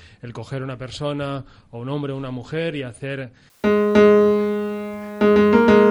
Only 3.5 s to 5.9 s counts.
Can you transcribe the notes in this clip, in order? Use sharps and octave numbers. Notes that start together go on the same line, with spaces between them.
G#3
G#3
G#3
G#3
A#3
G#3